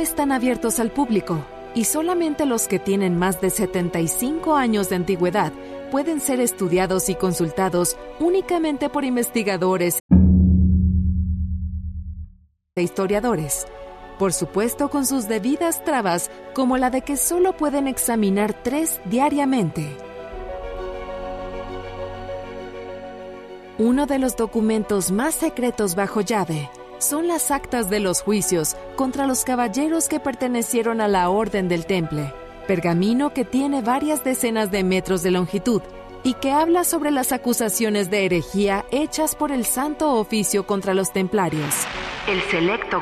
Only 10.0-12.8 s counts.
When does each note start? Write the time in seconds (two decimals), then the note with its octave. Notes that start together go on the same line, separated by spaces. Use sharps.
10.11 D1 E2 F#3 C#4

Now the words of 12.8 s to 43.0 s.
e historiadores. Por supuesto con sus debidas trabas como la de que solo pueden examinar tres diariamente. Uno de los documentos más secretos bajo llave son las actas de los juicios contra los caballeros que pertenecieron a la Orden del Temple, pergamino que tiene varias decenas de metros de longitud y que habla sobre las acusaciones de herejía hechas por el Santo Oficio contra los templarios. El selecto